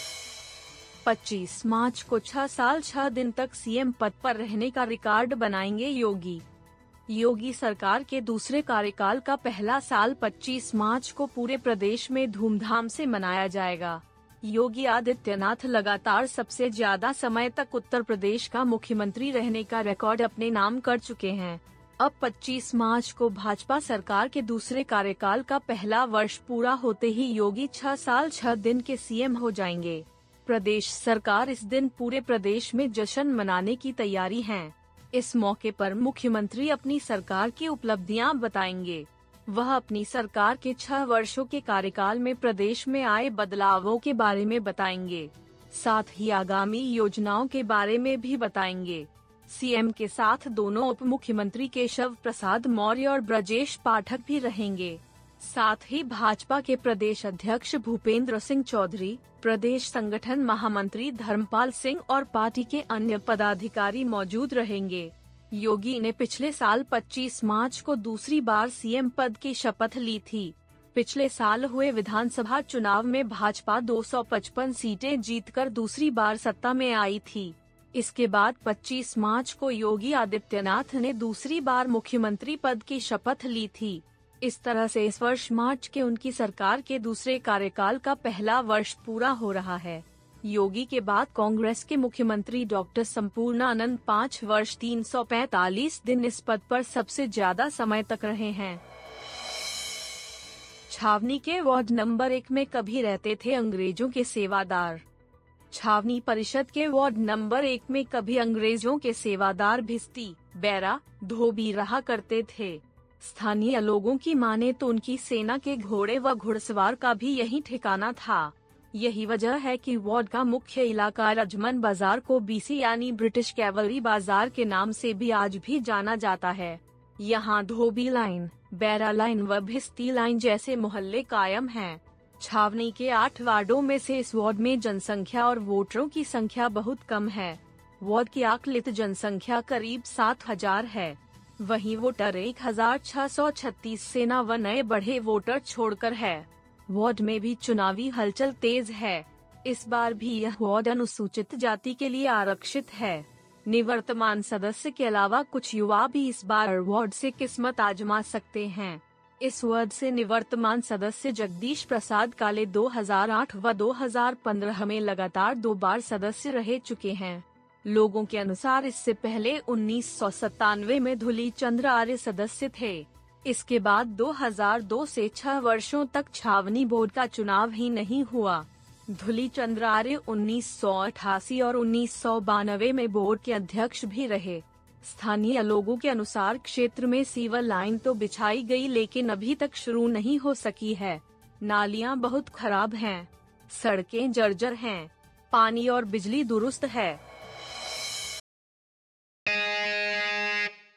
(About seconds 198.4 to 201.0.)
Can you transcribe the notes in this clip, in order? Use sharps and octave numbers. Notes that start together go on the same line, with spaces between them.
G#4 D#5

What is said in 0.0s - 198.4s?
25 मार्च को छह साल छह दिन तक सीएम पद पर रहने का रिकॉर्ड बनाएँगे योगी। योगी सरकार के दूसरे कार्यकाल का पहला साल 25 मार्च को पूरे प्रदेश में धूमधाम से मनाया जाएगा। योगी आदित्यनाथ लगातार सबसे ज़्यादा समय तक उत्तर प्रदेश का मुख्यमंत्री रहने का रिकॉर्ड अपने नाम कर चुके हैं। अब 25 मार्च को भाजपा सरकार के दूसरे कार्यकाल का पहला वर्ष पूरा होते ही योगी छह साल छह दिन के सीएम हो जाएँगे। प्रदेश सरकार इस दिन पूरे प्रदेश में जश्न मनाने की तैयारी है। इस मौके पर मुख्यमंत्री अपनी सरकार की उपलब्धियाँ बताएँगे। वह अपनी सरकार के छह वर्षों के कार्यकाल में प्रदेश में आए बदलावों के बारे में बताएँगे। साथ ही आगामी योजनाओं के बारे में भी बताएँगे। सीएम के साथ दोनों उप मुख्यमंत्री केशव प्रसाद मौर्य और ब्रजेश पाठक भी रहेंगे। साथ ही भाजपा के प्रदेश अध्यक्ष भूपेंद्र सिंह चौधरी, प्रदेश संगठन महामंत्री धर्मपाल सिंह और पार्टी के अन्य पदाधिकारी मौजूद रहेंगे। योगी ने पिछले साल 25 मार्च को दूसरी बार सीएम पद की शपथ ली थी। पिछले साल हुए विधानसभा चुनाव में भाजपा 255 सीटें जीतकर दूसरी बार सत्ता में आई थी। इसके बाद 25 मार्च को योगी आदित्यनाथ ने दूसरी बार मुख्यमंत्री पद की शपथ ली थी। इस तरह से इस वर्ष मार्च के उनकी सरकार के दूसरे कार्यकाल का पहला वर्ष पूरा हो रहा है। योगी के बाद कांग्रेस के मुख्यमंत्री डॉक्टर संपूर्णानंद पाँच वर्ष 345 दिन इस पद पर सबसे ज़्यादा समय तक रहे हैं। छावनी के वार्ड नंबर एक में कभी रहते थे अंग्रेज़ों के सेवादार। छावनी परिषद के वार्ड नंबर एक में कभी अंग्रेज़ों के सेवादार भिस्ती, बैरा, धोबी रहा करते थे। स्थानीय लोगों की माने तो उनकी सेना के घोड़े व घुड़सवार का भी यही ठिकाना था। यही वजह है कि वार्ड का मुख्य इलाका रजमन बाज़ार को बीसी यानी ब्रिटिश कैवलरी बाज़ार के नाम से भी आज भी जाना जाता है। यहाँ धोबी लाइन, बैरा लाइन व भिस्ती लाइन जैसे मोहल्ले कायम हैं। छावनी के आठ वार्डो में से इस वार्ड में जनसंख्या और वोटरों की संख्या बहुत कम है। वार्ड की आकलित जनसंख्या करीब सात हज़ार है। वहीं वोटर एक हज़ार छह सौ छत्तीस सेना व नए बढ़े वोटर छोड़कर है। वार्ड में भी चुनावी हलचल तेज है। इस बार भी यह वार्ड अनुसूचित जाति के लिए आरक्षित है। निवर्तमान सदस्य के अलावा कुछ युवा भी इस बार वार्ड से किस्मत आजमा सकते हैं। इस वार्ड से निवर्तमान सदस्य जगदीश प्रसाद काले 2008 व 2015 में लगातार दो बार सदस्य रह चुके हैं। लोगों के अनुसार इससे पहले उन्नीस सौ सतानवे में धुली चंद्र आर्य सदस्य थे। इसके बाद 2002 से छह वर्षों तक छावनी बोर्ड का चुनाव ही नहीं हुआ। धुली चंद्र आर्य उन्नीस सौ अठासी और उन्नीस सौ बानवे में बोर्ड के अध्यक्ष भी रहे। स्थानीय लोगों के अनुसार क्षेत्र में सीवर लाइन तो बिछाई गई लेकिन अभी तक शुरू नहीं हो सकी है। नालियाँ बहुत खराब हैं, सड़कें जर्जर हैं, पानी और बिजली दुरुस्त है।